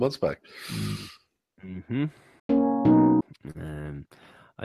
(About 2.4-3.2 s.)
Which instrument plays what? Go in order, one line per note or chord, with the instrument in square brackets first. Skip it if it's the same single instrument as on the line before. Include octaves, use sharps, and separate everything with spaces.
[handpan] A#3 C#4
B2 F#3 A#3 B3 D#4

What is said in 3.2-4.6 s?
Um, I